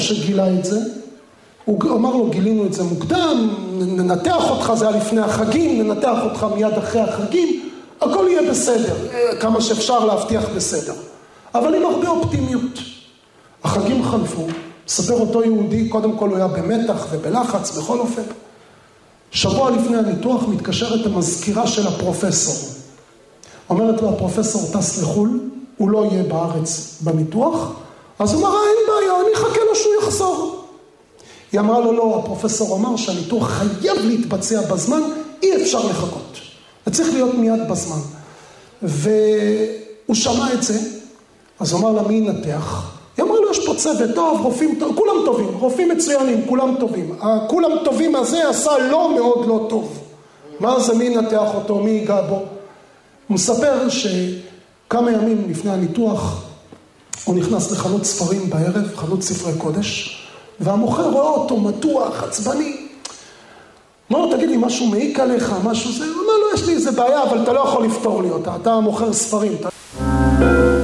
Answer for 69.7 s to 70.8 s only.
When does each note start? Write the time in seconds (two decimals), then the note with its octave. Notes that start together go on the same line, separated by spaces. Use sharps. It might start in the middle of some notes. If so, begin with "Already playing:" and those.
69.94 C#2 C3
70.41 F4 B4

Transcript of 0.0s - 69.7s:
שגילה את זה, הוא אמר לו, גילינו את זה מוקדם, ננתח אותך, זה היה לפני החגים, ננתח אותך מיד אחרי החגים, הכל יהיה בסדר, כמה שאפשר להבטיח בסדר. אבל עם הרבה אופטימיות. החגים חלפו, מספר אותו יהודי, קודם כל הוא היה במתח ובלחץ, בכל אופן. שבוע לפני הניתוח מתקשרת המזכירה של הפרופסור. אומרת לו, הפרופסור טס לחו"ל, הוא לא יהיה בארץ בניתוח, אז הוא אמר, אה, אין בעיה, אני אחכה לו שהוא יחזור. היא אמרה לו, לא, הפרופסור אמר שהניתוח חייב להתבצע בזמן, אי אפשר לחכות. זה צריך להיות מיד בזמן. והוא שמע את זה, אז הוא אמר לה, מי ינתח? היא אמרה לו, יש פה צוות טוב, רופאים כולם טובים, רופאים מצוינים, כולם טובים. הכולם טובים הזה עשה לא מאוד לא טוב. מה זה, מי ינתח אותו, מי ייגע בו? הוא מספר שכמה ימים לפני הניתוח, הוא נכנס לחנות ספרים בערב, חנות ספרי קודש, והמוכר רואה אותו מתוח, עצבני. אמר לו, תגיד לי, משהו מעיק עליך, משהו זה? הוא אומר לו, יש לי איזה בעיה, אבל אתה לא יכול לפתור לי אותה. אתה מוכר ספרים, אתה